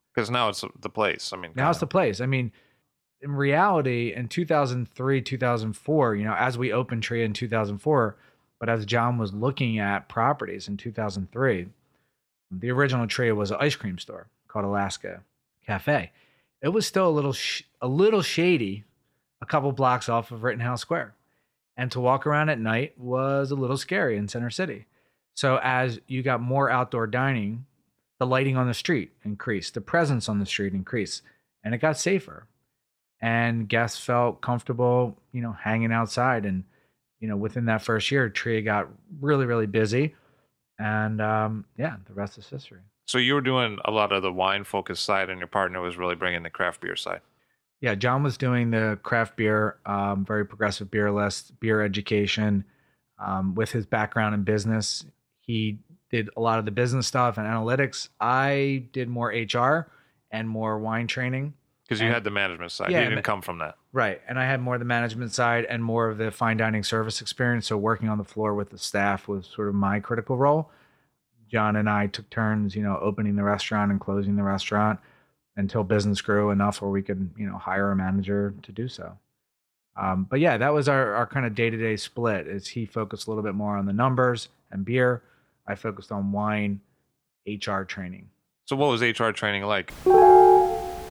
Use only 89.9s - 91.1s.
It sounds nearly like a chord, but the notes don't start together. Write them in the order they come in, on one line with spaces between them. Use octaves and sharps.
F#4 G5 A4 G#5 F5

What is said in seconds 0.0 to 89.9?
Because now it's the place. I mean, Now it's kind the place. I mean, in reality, in 2003, 2004, you know, as we opened Tria in 2004, but as John was looking at properties in 2003, the original Tria was an ice cream store called Alaska Cafe. It was still a little, sh- a little shady, a couple blocks off of Rittenhouse Square, and to walk around at night was a little scary in Center City. So as you got more outdoor dining, the lighting on the street increased, the presence on the street increased, and it got safer. And guests felt comfortable, you know, hanging outside. And, you know, within that first year, Tria got really, really busy. And um, yeah, the rest is history. So you were doing a lot of the wine focused side, and your partner was really bringing the craft beer side. Yeah, John was doing the craft beer, um, very progressive beer list, beer education. Um, with his background in business, he did a lot of the business stuff and analytics. I did more HR and more wine training. Because you had the management side. Yeah, you didn't come from that. Right. And I had more of the management side and more of the fine dining service experience. So working on the floor with the staff was sort of my critical role. John and I took turns, you know, opening the restaurant and closing the restaurant until business grew enough where we could, you know, hire a manager to do so. Um, but yeah, that was our, our kind of day to day split. Is he focused a little bit more on the numbers and beer. I focused on wine, HR training. So what was HR training like?